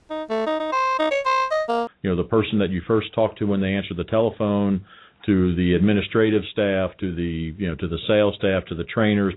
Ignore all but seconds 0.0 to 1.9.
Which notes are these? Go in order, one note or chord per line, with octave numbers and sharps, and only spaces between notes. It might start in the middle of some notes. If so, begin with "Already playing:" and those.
D#4
A3
D#4
D#4
C5
D#4
C#5
C5
D#5
A#3